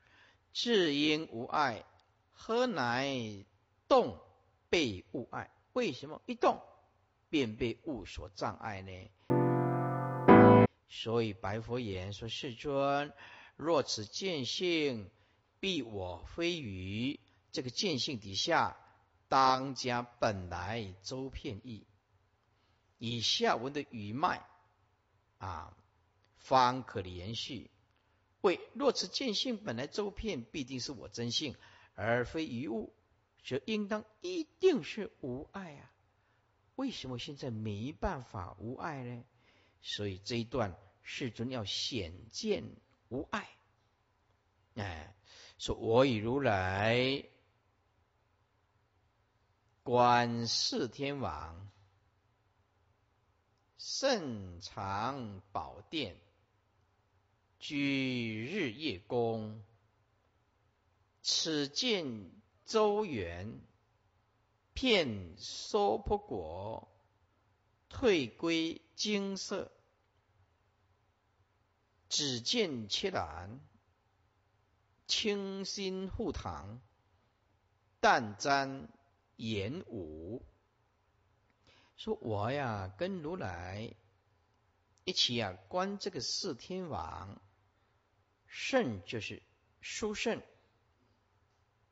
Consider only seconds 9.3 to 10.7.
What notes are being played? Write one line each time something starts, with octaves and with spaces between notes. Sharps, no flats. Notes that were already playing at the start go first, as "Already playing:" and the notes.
Already playing: C3 F3 B3 D4
A1 A2 E3 G3 B3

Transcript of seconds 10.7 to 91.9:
所以白佛言说：“世尊，若此见性，必我非余。这个见性底下，当加本来周遍义。以下文的语脉啊。”方可连续。为若此见性本来周遍，必定是我真性，而非余物，则应当一定是无碍啊！为什么现在没办法无碍呢？所以这一段世尊要显见无碍。哎，说我以如来观世天王圣常宝殿。居日夜宫，此见周圆，见娑婆国，退归金色，只见切然，清心护堂，淡瞻言武，说我呀，跟如来一起啊，观这个四天王。圣就是殊胜，